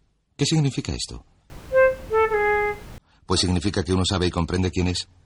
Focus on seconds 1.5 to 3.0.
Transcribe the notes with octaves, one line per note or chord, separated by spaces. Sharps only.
C5
A4
A4
G#4